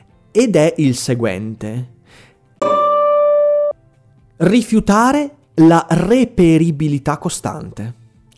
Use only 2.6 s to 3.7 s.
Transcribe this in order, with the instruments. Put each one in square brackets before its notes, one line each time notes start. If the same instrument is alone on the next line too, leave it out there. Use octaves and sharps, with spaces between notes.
[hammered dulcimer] D5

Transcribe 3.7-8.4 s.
Rifiutare la reperibilità costante.